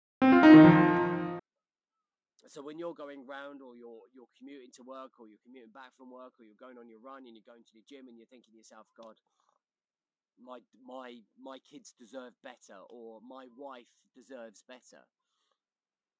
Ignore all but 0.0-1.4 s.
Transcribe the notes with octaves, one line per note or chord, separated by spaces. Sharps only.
C4
F4
D#4
D#3
F3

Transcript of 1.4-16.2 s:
So when you're going round or you're you're commuting to work or you're commuting back from work or you're going on your run and you're going to the gym and you're thinking to yourself, God, my my my kids deserve better or my wife deserves better.